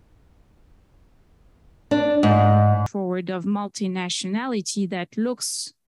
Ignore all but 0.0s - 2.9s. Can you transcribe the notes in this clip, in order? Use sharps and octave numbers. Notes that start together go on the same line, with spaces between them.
D4
G#2